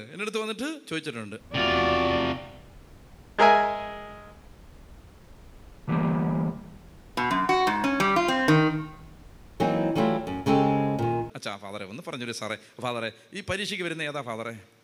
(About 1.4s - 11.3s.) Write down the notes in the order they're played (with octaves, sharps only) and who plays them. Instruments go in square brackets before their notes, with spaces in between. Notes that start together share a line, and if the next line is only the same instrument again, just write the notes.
[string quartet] E2 F#4 [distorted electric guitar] C3 F4 [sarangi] D5
[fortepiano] G#3 G#4 A#4 E5 G#5
[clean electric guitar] D3 E3 G3 A#3
[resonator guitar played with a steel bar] B2
F#2
F#4
G#2
C#4
G3
F4
C4
D#3
[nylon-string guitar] E3 F#3 A#3 C4 D#4
E3 F#3 G3 A3 E4 F4
F#2
C#3 G#3 C4 G4 A4
A#2 D#3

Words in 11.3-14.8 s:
അച്ഛാ ഫാദറെ ഒന്ന് പറഞ്ഞു സാറേ. ഫാദറെ ഈ പരീക്ഷയ്ക്ക് വരുന്ന ഏതാ ഫാദറെ?